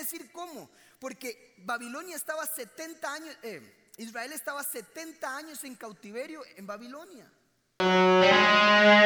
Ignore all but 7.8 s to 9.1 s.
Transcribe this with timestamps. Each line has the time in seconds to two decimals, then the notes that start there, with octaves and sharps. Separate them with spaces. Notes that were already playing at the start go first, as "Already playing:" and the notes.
Already playing: F#3
8.21 G3
8.32 G#3